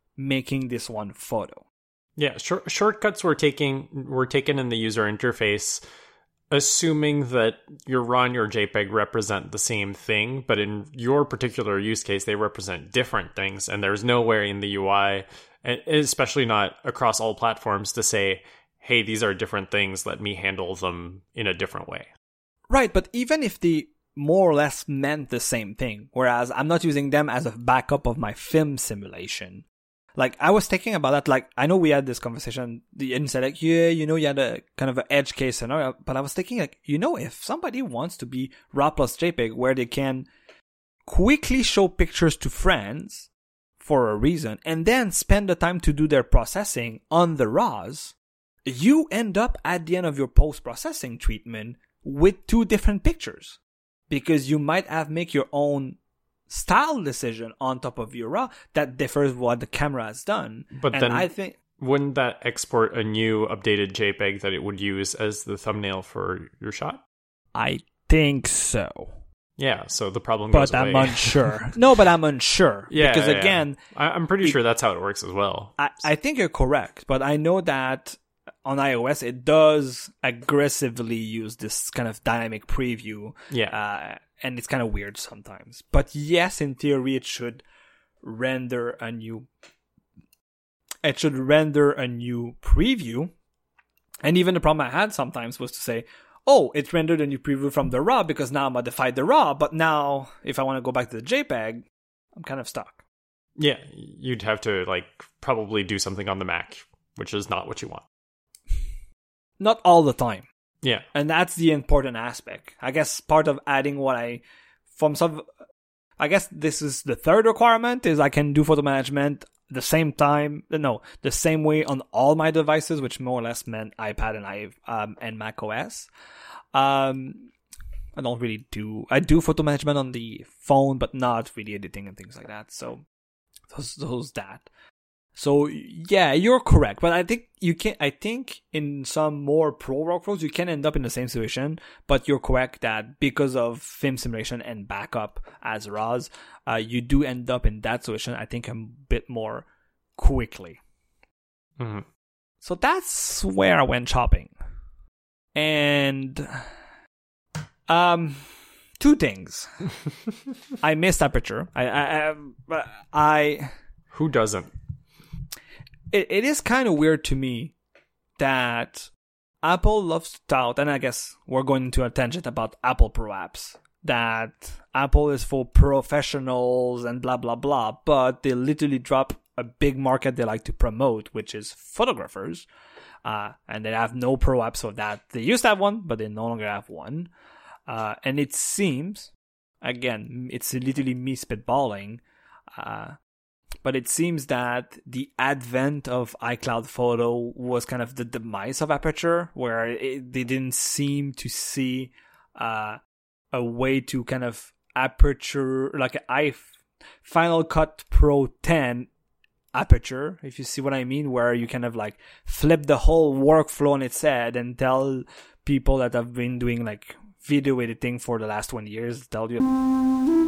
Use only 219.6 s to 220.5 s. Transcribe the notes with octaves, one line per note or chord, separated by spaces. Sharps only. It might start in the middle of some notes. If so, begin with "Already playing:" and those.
Already playing: C4
E4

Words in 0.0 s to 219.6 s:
making this one photo. Yeah, short, shortcuts were taking were taken in the user interface assuming that your RAW and your JPEG represent the same thing, but in your particular use case, they represent different things. And there's nowhere in the UI, especially not across all platforms, to say, hey, these are different things. Let me handle them in a different way. Right. But even if the more or less meant the same thing, whereas I'm not using them as a backup of my film simulation. Like I was thinking about that. Like I know we had this conversation. The said like, yeah, you know, you had a kind of an edge case scenario. But I was thinking like, you know, if somebody wants to be RAW plus JPEG, where they can quickly show pictures to friends for a reason, and then spend the time to do their processing on the RAWs, you end up at the end of your post processing treatment with two different pictures because you might have make your own style decision on top of your raw that differs what the camera has done. But and then I think wouldn't that export a new updated JPEG that it would use as the thumbnail for your shot? I think so. Yeah, so the problem but I'm unsure. no, but I'm unsure. Yeah, because yeah, again, yeah. I'm pretty it, sure that's how it works as well. I, I think you're correct, but I know that on iOS, it does aggressively use this kind of dynamic preview. Yeah. Uh, and it's kind of weird sometimes. But yes, in theory, it should render a new. It should render a new preview. And even the problem I had sometimes was to say, oh, it rendered a new preview from the RAW because now I modified the RAW. But now, if I want to go back to the JPEG, I'm kind of stuck. Yeah, you'd have to like probably do something on the Mac, which is not what you want. Not all the time. Yeah. And that's the important aspect. I guess part of adding what I, from some, I guess this is the third requirement is I can do photo management the same time, no, the same way on all my devices, which more or less meant iPad and i um, and Mac OS. Um, I don't really do, I do photo management on the phone, but not really editing and things like that. So those, those that. So yeah, you're correct, but I think you can. I think in some more pro rock workflows, you can end up in the same situation. But you're correct that because of film simulation and backup as RAWs, uh, you do end up in that situation. I think a bit more quickly. Mm-hmm. So that's where I went shopping, and Um, two things. I missed aperture. I, I, I, I Who doesn't? It, it is kind of weird to me that Apple loves to tout, and I guess we're going into a tangent about Apple Pro apps. That Apple is for professionals and blah blah blah, but they literally drop a big market they like to promote, which is photographers. Uh, and they have no pro apps for that. They used to have one, but they no longer have one. Uh, and it seems, again, it's literally me spitballing, uh, but it seems that the advent of iCloud Photo was kind of the demise of Aperture, where it, they didn't seem to see uh, a way to kind of Aperture, like I Final Cut Pro 10 aperture, if you see what I mean, where you kind of like flip the whole workflow on its head and tell people that have been doing like video editing for the last 20 years, tell you